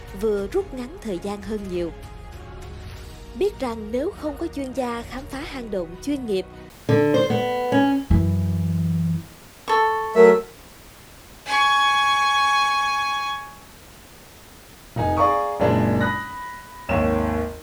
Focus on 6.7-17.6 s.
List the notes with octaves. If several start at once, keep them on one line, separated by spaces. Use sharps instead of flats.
D3
C5
B3
C#4
F#2 E3
A4 C#6
F#3 A3 A#4 E5
G#5 C#6
F1 D#4 G#5
G#4 D5 F5 A#5 C#6 D#6
F#1 A#2 G#3 D4 A5
B5 D#6 F#6 A#6
G#1 D#2 C#5 E7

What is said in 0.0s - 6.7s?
vừa rút ngắn thời gian hơn nhiều. Biết rằng nếu không có chuyên gia khám phá hang động chuyên nghiệp,